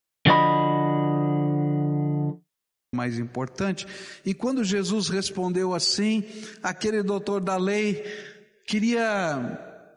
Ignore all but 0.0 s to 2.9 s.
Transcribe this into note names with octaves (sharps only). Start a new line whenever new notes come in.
D3 F3 F#4 D5 D#5 B5